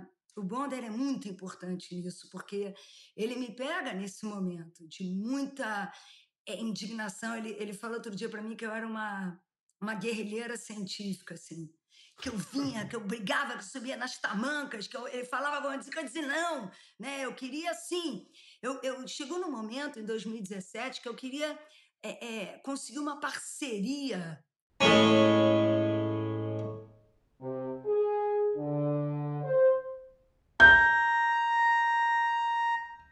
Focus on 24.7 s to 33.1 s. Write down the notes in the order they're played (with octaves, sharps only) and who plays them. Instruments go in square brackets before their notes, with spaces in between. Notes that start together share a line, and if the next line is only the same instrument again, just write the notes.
[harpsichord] A2 G#3 C#4
[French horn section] C3
G#4
D3
C5
[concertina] A#5 [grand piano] G6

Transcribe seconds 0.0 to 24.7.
o Bonder é muito importante nisso, porque ele me pega nesse momento de muita é, indignação. Ele, ele falou outro dia para mim que eu era uma, uma guerrilheira científica, assim. Que eu vinha, que eu brigava, que eu subia nas tamancas, que eu, ele falava alguma coisa, que eu dizia não, né? Eu queria assim. Eu, eu chegou no momento, em 2017, que eu queria é, é, conseguir uma parceria